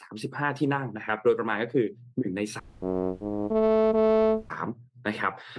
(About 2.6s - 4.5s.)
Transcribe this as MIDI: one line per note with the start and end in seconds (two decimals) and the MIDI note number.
2.82 3.10 42
3.21 3.46 44
3.50 3.93 57
3.93 4.34 57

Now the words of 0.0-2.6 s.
35 ที่นั่งนะครับ โดยประมาณก็คือ 1 ใน